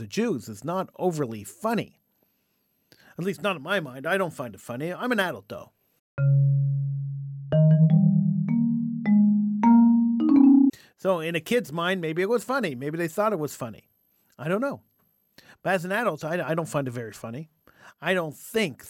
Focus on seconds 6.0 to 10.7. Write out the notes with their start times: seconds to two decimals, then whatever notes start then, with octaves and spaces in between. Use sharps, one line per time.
6.18 C#3
7.52 D#3
7.71 E3
7.90 G3
8.49 A#3
9.06 G#3
9.63 A#3
10.20 D#4
10.29 C#4
10.36 B3
10.44 C#4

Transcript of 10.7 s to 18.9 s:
so in a kid's mind, maybe it was funny. Maybe they thought it was funny. I don't know. But as an adult, I, I don't find it very funny. I don't think